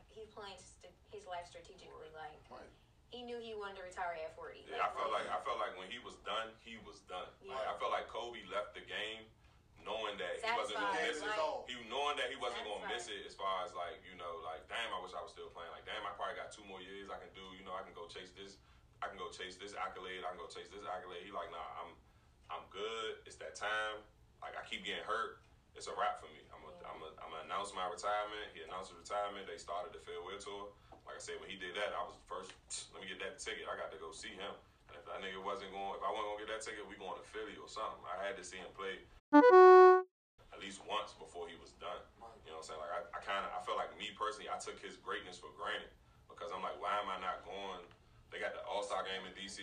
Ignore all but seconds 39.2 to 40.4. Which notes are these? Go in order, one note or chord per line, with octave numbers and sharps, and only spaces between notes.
D4
B4
F#4